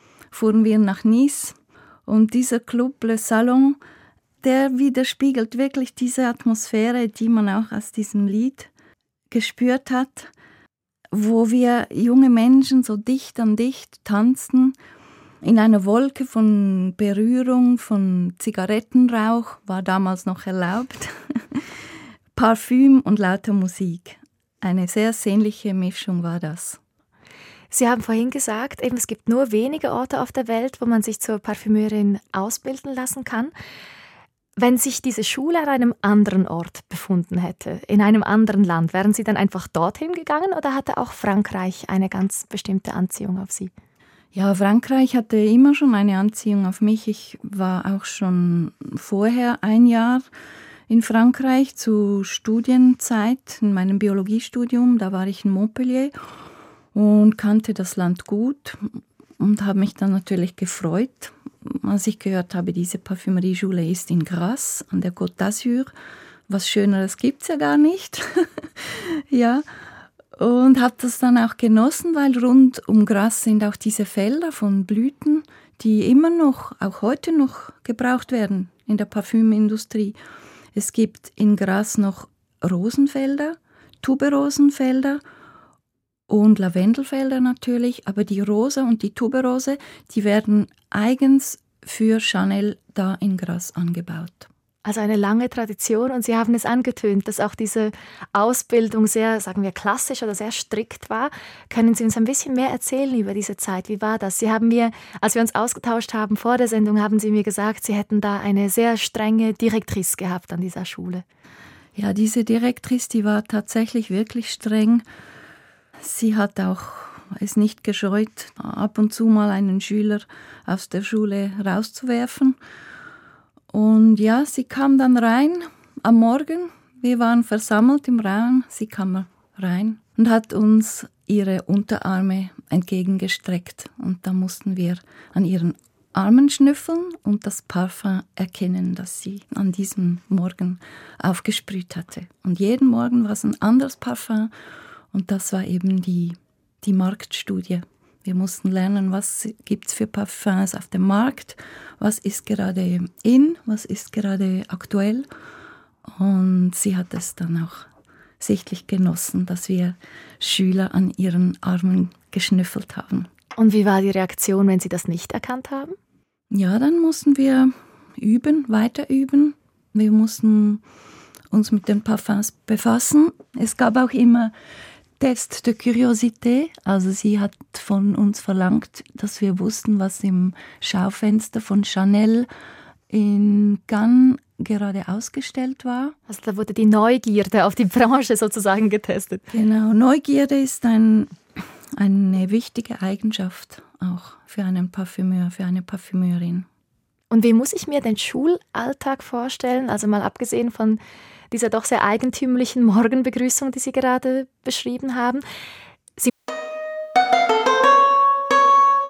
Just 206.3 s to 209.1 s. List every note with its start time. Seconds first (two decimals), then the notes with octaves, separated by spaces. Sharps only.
206.48 D#5
207.16 F#5
207.33 F5
207.49 A4
207.66 C5
207.84 C#5
208.51 C#5